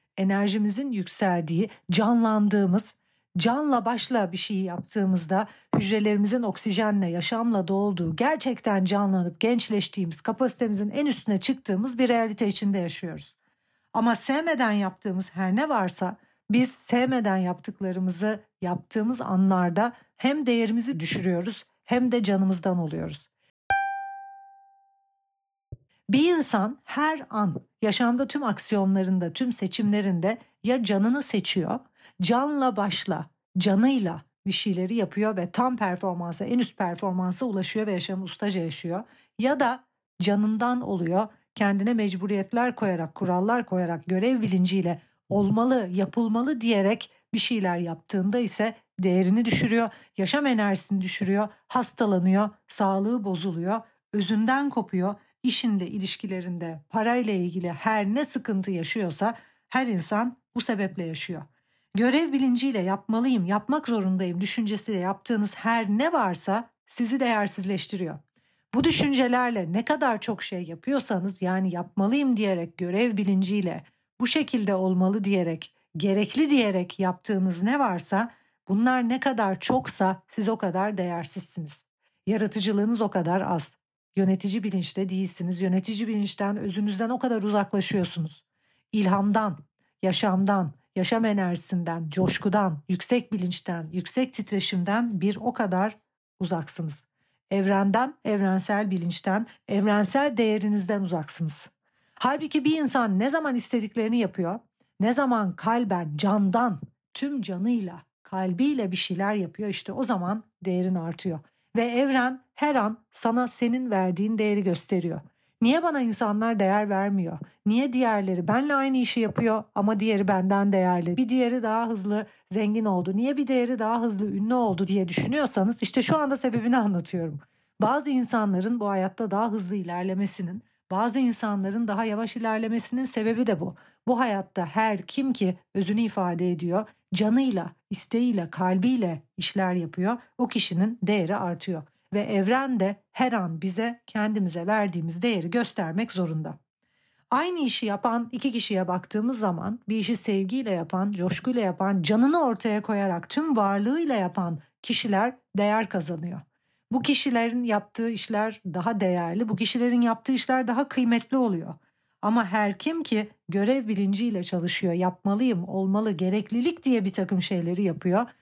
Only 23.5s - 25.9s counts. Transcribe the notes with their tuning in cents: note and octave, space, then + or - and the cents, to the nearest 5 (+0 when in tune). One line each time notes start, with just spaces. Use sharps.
G5 +5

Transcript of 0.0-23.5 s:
enerjimizin yükseldiği, canlandığımız, canla başla bir şey yaptığımızda hücrelerimizin oksijenle, yaşamla dolduğu, gerçekten canlanıp gençleştiğimiz, kapasitemizin en üstüne çıktığımız bir realite içinde yaşıyoruz. Ama sevmeden yaptığımız her ne varsa biz sevmeden yaptıklarımızı yaptığımız anlarda hem değerimizi düşürüyoruz hem de canımızdan oluyoruz.